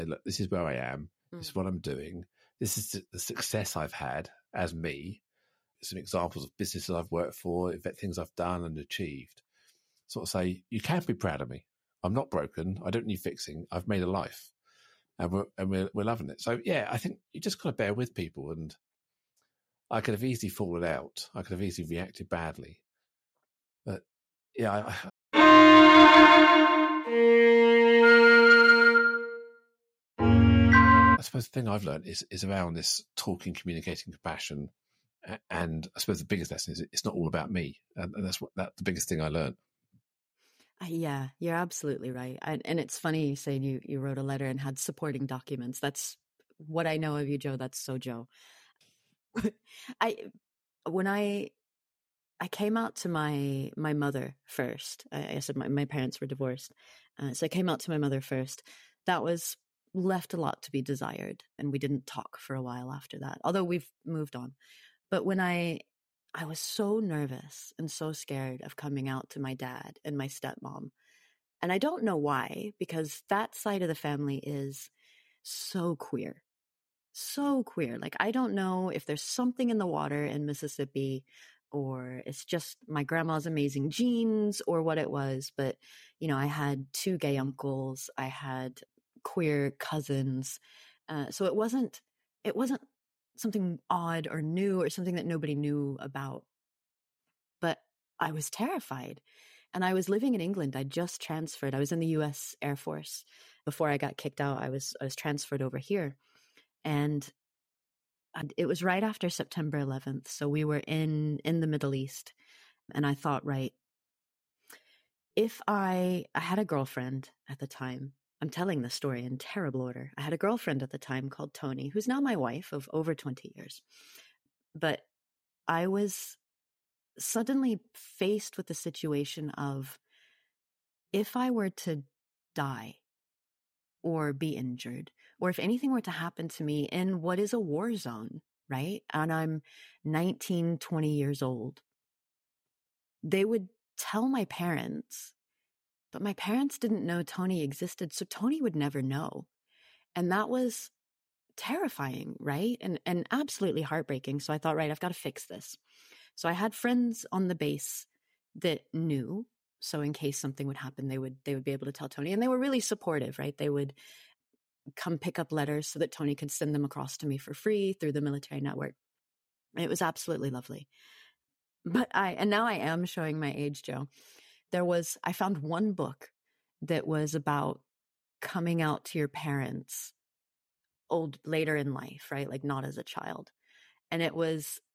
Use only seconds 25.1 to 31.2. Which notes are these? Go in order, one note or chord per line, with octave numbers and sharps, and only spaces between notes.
D#4 F4
A#3
F6
E2 G#2 A#3 C#4
C6 G6 B6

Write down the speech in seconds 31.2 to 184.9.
I suppose the thing I've learned is is around this talking, communicating, compassion, and I suppose the biggest lesson is it's not all about me, and, and that's what that the biggest thing I learned. Yeah, you're absolutely right. I, and it's funny saying you you wrote a letter and had supporting documents. That's what I know of you, Joe. That's so Joe. I when I I came out to my my mother first. I, I said my, my parents were divorced, uh, so I came out to my mother first. That was left a lot to be desired, and we didn't talk for a while after that. Although we've moved on, but when I I was so nervous and so scared of coming out to my dad and my stepmom. And I don't know why, because that side of the family is so queer. So queer. Like, I don't know if there's something in the water in Mississippi or it's just my grandma's amazing genes or what it was. But, you know, I had two gay uncles, I had queer cousins. Uh, so it wasn't, it wasn't something odd or new or something that nobody knew about. But I was terrified. And I was living in England. I just transferred. I was in the US Air Force. Before I got kicked out, I was I was transferred over here. And it was right after September 11th. So we were in in the Middle East. And I thought, right, if I I had a girlfriend at the time I'm telling the story in terrible order. I had a girlfriend at the time called Tony, who's now my wife of over 20 years. But I was suddenly faced with the situation of if I were to die or be injured, or if anything were to happen to me in what is a war zone, right? And I'm 19, 20 years old, they would tell my parents but my parents didn't know Tony existed, so Tony would never know. And that was terrifying, right? And and absolutely heartbreaking. So I thought, right, I've got to fix this. So I had friends on the base that knew. So in case something would happen, they would they would be able to tell Tony. And they were really supportive, right? They would come pick up letters so that Tony could send them across to me for free through the military network. It was absolutely lovely. But I and now I am showing my age, Joe there was, I found one book that was about coming out to your parents old later in life, right? Like not as a child. And it was